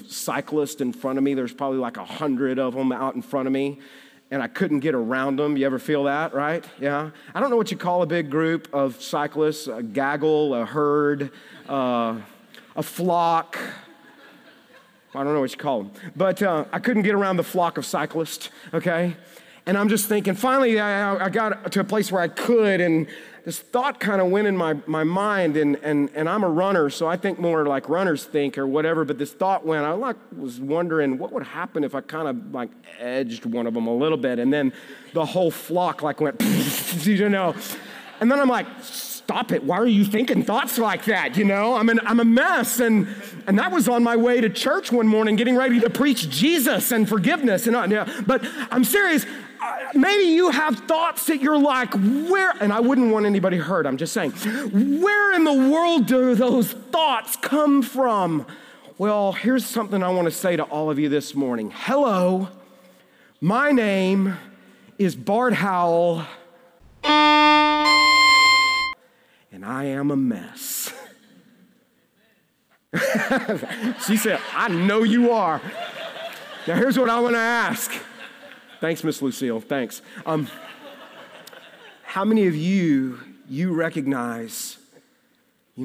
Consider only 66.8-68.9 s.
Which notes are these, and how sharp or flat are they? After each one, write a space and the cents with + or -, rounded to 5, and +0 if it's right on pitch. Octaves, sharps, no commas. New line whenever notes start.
D4 +40
C6 +5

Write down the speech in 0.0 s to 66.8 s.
cyclists in front of me. There's probably like a hundred of them out in front of me, and I couldn't get around them. You ever feel that, right? Yeah. I don't know what you call a big group of cyclists a gaggle, a herd, uh, a flock. I don't know what you call them. But uh, I couldn't get around the flock of cyclists, okay? And I'm just thinking, finally, I, I got to a place where I could, and this thought kind of went in my, my mind, and, and, and I'm a runner, so I think more like runners think or whatever, but this thought went, I like, was wondering what would happen if I kind of like edged one of them a little bit, and then the whole flock like went, you know. And then I'm like, stop it. Why are you thinking thoughts like that? You know, I'm, an, I'm a mess. And, and that was on my way to church one morning, getting ready to preach Jesus and forgiveness. And uh, yeah, but I'm serious. Uh, maybe you have thoughts that you're like, where, and I wouldn't want anybody hurt. I'm just saying, where in the world do those thoughts come from? Well, here's something I want to say to all of you this morning. Hello, my name is Bart Howell,